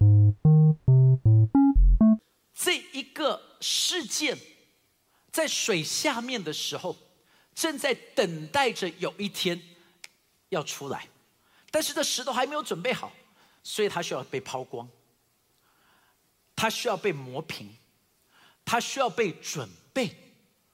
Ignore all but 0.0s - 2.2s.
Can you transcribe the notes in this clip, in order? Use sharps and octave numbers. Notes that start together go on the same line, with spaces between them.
G#2
D#3
C3
A2
C#4
F1
A3